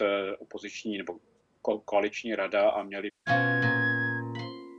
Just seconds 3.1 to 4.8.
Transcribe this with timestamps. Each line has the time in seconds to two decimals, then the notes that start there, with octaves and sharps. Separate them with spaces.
3.27 B2 C#4 F4 G#6
3.62 A#2
4.35 B5 C6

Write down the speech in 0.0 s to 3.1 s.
e, opoziční nebo koaliční rada a měli